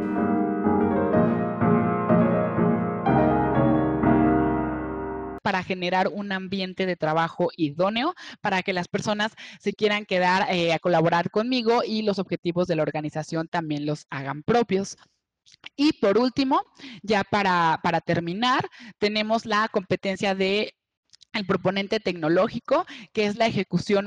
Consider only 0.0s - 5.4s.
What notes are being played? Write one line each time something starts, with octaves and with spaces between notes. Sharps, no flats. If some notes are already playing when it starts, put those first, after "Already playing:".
Already playing: G#2 G3 A#3
G#2 G3 A#3
G#2 G3 A#3 G#4
A#4
C#5
C5
A#2 F3 G#3 D#5
A#2 F3 G#3
A#2 F3 G#3 D#5
C#5
D#5
A#2 F3 G#3
C2 C3 D#3 A#3 G5
D#5
G#4
C2 C3 D#3 A#3 C#5
C2 C3 D#3 A#3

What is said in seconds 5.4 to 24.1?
para generar un ambiente de trabajo idóneo para que las personas se quieran quedar eh, a colaborar conmigo y los objetivos de la organización también los hagan propios. Y por último, ya para, para terminar, tenemos la competencia de el proponente tecnológico, que es la ejecución